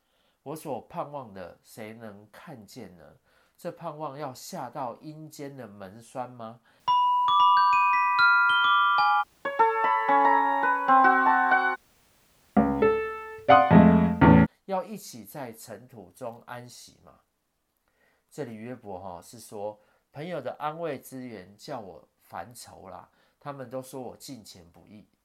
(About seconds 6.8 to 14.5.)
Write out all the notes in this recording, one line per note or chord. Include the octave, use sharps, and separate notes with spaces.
B5
D6
B5
G6
D#7
B6
F6
G7
D6
G#5
C#5
A4
B5
C#4
A#5
B4
C4
F#4
A5
F#5
C#2
A4
D5 F5 F#5 C6 D#6
F2 G#3 A3
E2 A2 C#4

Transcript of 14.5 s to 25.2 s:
要一起在尘土中安息吗？这里约伯哈是说，朋友的安慰之言叫我烦愁啦。他们都说我敬虔不义，